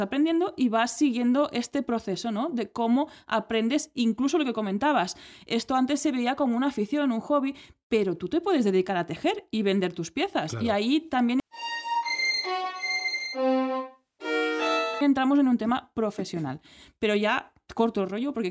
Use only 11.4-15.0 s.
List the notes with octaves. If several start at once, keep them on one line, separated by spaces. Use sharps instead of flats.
A#5
C7
F#4
C7
C4
D#4 F#4 A#4
E5 A5